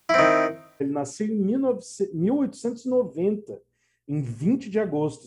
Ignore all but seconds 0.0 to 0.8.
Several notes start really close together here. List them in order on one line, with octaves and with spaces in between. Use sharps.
E4 C4 D#3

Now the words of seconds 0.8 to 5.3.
Ele nasceu em 19, 1890, em 20 de agosto.